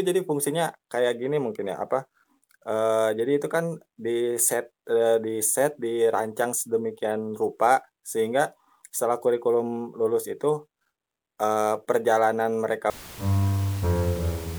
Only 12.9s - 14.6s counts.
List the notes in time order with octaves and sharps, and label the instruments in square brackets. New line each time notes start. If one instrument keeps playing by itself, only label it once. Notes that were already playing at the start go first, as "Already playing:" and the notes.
[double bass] G2
F2
E2